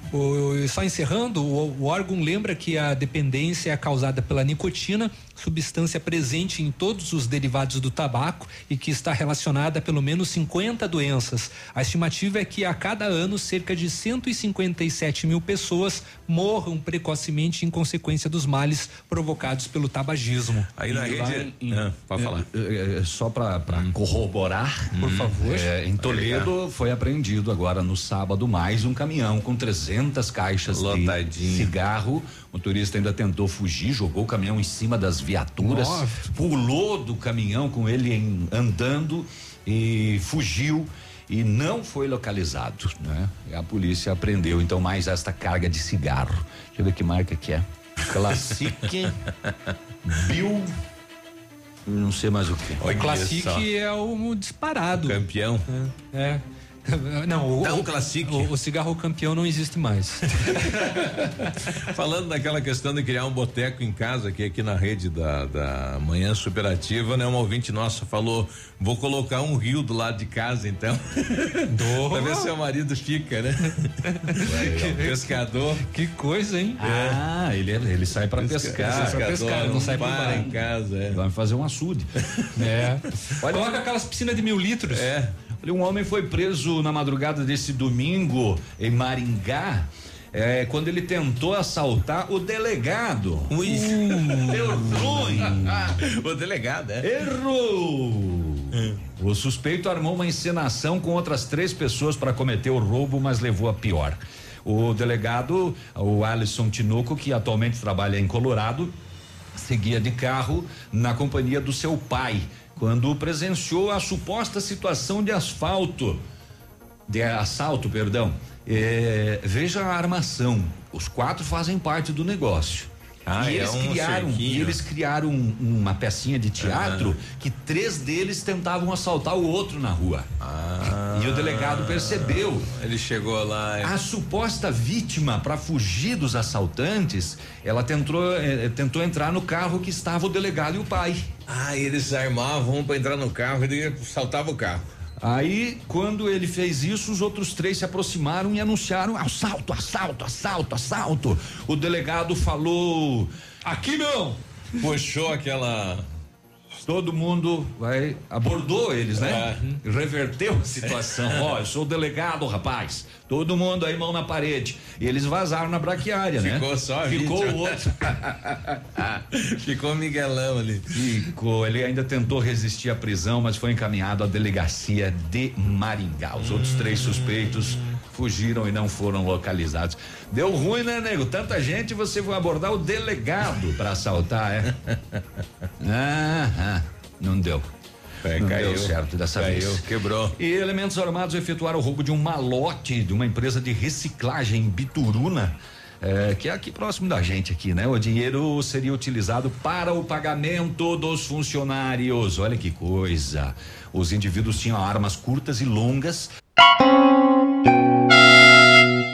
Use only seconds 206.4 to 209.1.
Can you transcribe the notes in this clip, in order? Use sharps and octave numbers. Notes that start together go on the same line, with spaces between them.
F5 B5 C#6
C4 C#4
B2 G5
E5 F5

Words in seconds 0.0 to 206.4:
O- só encerrando, o, o órgão lembra que a dependência é causada pela nicotina, substância presente em todos os derivados do tabaco e que está relacionada a pelo menos 50 doenças. A estimativa é que a cada ano cerca de 157 mil pessoas morram precocemente em consequência dos males provocados pelo tabagismo. Aí na E rede. em- Ah, pode é, falar. é, é, só para corroborar, Por favor. é, em Toledo foi apreendido agora no sábado mais um caminhão com 300 caixas Lotadinho. de cigarro. O motorista ainda tentou fugir, jogou o caminhão em cima das viaturas, Nossa. pulou do caminhão com ele em- andando e fugiu e não foi localizado, né? E a polícia apreendeu então mais esta carga de cigarro. Deixa eu ver que marca que é. Classic Bill não sei mais o que. O Classic é o disparado. Campeão. É. Não, o, Dá um o- Classic. O, o cigarro campeão não existe mais. Falando daquela questão de criar um boteco em casa, que aqui na rede da, da Manhã Superativa, né? Uma ouvinte nossa falou: vou colocar um rio do lado de casa, então. pra ver se seu marido fica, né? Pescador. Que coisa, hein? Ah, ele, ele sai pra Pesca- pescar. pescador, pescar, não sai pra para bar. em casa, é. Vai fazer um açude. É. Coloca aquelas piscinas de mil litros. É. Um homem foi preso na madrugada desse domingo em Maringá. É, quando ele tentou assaltar o delegado. Ui. Uh, deu ruim. o delegado, é? Errou! O suspeito armou uma encenação com outras três pessoas para cometer o roubo, mas levou a pior. O delegado, o Alisson Tinoco, que atualmente trabalha em Colorado, seguia de carro na companhia do seu pai, quando presenciou a suposta situação de asfalto, de assalto, perdão. É, veja a armação. Os quatro fazem parte do negócio. Ah, e é eles um criaram, cerquinho. e eles criaram um- uma pecinha de teatro que três deles tentavam assaltar o outro na rua. E o delegado percebeu. Ele chegou lá. A suposta vítima, para fugir dos assaltantes, ela tentou, eh, tentou entrar no carro que estava o delegado e o pai. Ah, eles armavam pra entrar no carro e ele saltava o carro. Aí, quando ele fez isso, os outros três se aproximaram e anunciaram assalto, assalto, assalto, assalto. O delegado falou: aqui não. Puxou aquela. Todo mundo vai abordou eles, né? Reverteu a situação. Ó, eu sou o delegado, rapaz. Todo mundo aí mão na parede. E eles vazaram na braquiária, né? Ficou só Ficou o outro. Ficou o Miguelão ali. Ficou. Ele ainda tentou resistir à prisão, mas foi encaminhado à delegacia de Maringá. Os outros três suspeitos fugiram e não foram localizados. Deu ruim, né, nego? Tanta gente, você vai abordar o delegado para assaltar, é? ah, ah, não deu. É, não caiu. deu certo dessa Caiu, vez. quebrou. E elementos armados efetuaram o roubo de um malote de uma empresa de reciclagem em Bituruna. Eh, que é aqui próximo da gente aqui, né? O dinheiro seria utilizado para o pagamento dos funcionários. Olha que coisa. Os indivíduos tinham armas curtas e longas.